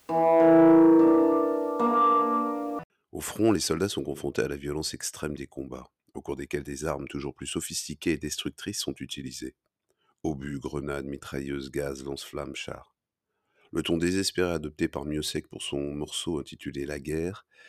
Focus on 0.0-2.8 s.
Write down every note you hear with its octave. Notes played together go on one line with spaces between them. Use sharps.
E3
A#4
D4
A#3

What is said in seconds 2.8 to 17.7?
Au front, les soldats sont confrontés à la violence extrême des combats, au cours desquels des armes toujours plus sophistiquées et destructrices sont utilisées. Obus, grenades, mitrailleuses, gaz, lance-flammes, chars. Le ton désespéré adopté par Miossec pour son morceau intitulé La guerre